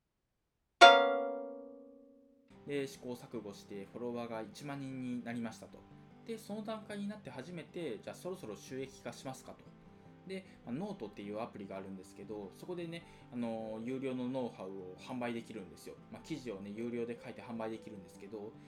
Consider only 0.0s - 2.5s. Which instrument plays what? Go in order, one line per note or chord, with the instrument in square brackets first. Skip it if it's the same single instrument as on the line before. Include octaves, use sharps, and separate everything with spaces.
[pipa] A#3 B3 C#4 F5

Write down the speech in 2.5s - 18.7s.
で試行錯誤してフォロワーが1万人になりましたと でその段階になって初めてじゃあそろそろ収益化しますかとで、まあ、ノートっていうアプリがあるんですけど、そこでね、あの有料のノウハウを販売できるんですよ。まあ、記事をね、有料で書いて販売できるんですけど、